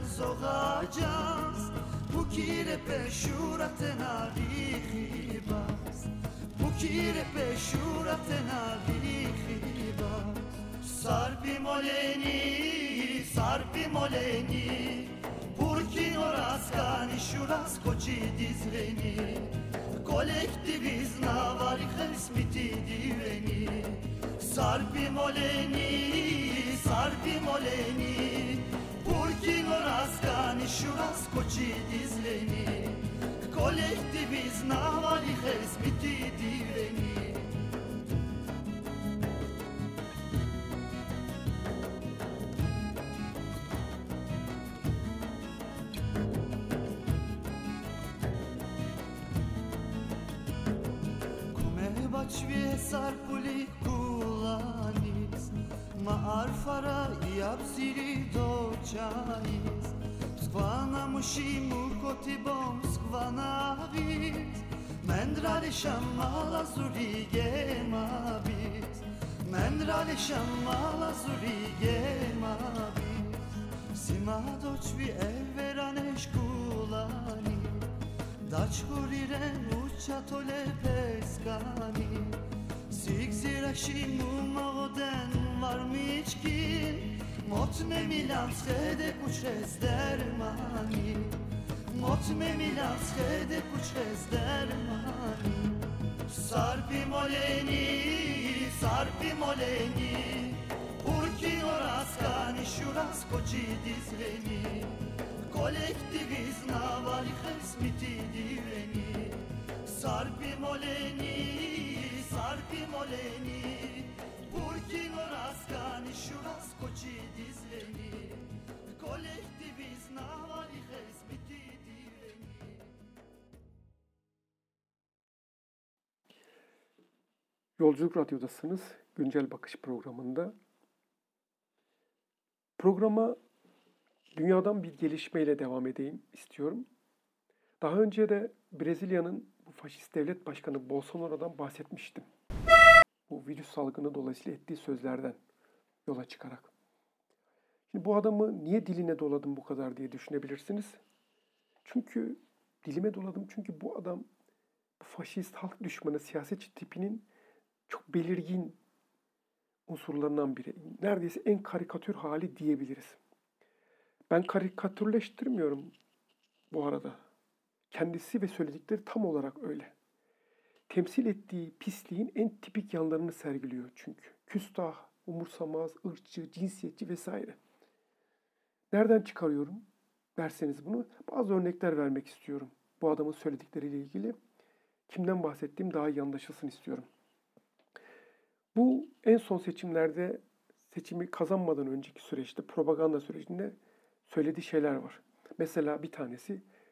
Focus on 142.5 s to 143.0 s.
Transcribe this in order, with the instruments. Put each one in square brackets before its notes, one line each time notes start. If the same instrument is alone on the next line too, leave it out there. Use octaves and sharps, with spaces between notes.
[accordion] E5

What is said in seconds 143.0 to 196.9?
Bu virüs salgını dolayısıyla ettiği sözlerden yola çıkarak. Şimdi bu adamı niye diline doladım bu kadar diye düşünebilirsiniz. Çünkü dilime doladım çünkü bu adam bu faşist halk düşmanı siyasetçi tipinin çok belirgin unsurlarından biri. Neredeyse en karikatür hali diyebiliriz. Ben karikatürleştirmiyorum bu arada. Kendisi ve söyledikleri tam olarak öyle. Temsil ettiği pisliğin en tipik yanlarını sergiliyor çünkü. Küstah, umursamaz, ırkçı, cinsiyetçi vesaire. Nereden çıkarıyorum derseniz bunu bazı örnekler vermek istiyorum. Bu adamın söyledikleriyle ilgili kimden bahsettiğim daha iyi anlaşılsın istiyorum. Bu en son seçimlerde seçimi kazanmadan önceki süreçte propaganda sürecinde söylediği şeyler var. Mesela bir tanesi